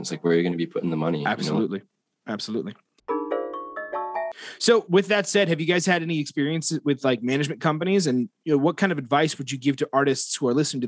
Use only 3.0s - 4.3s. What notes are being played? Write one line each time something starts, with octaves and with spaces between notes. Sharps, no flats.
D4 D#4 G#4 A#4 B5
F4 G#4 A#4 C5 D5 F5
C#6
D#5 E6
F#4 D5 F5 A5 C#6 E6
E5 G#5 A#5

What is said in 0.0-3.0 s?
It's like where are you're going to be putting the money. you know? Absolutely. Absolutely.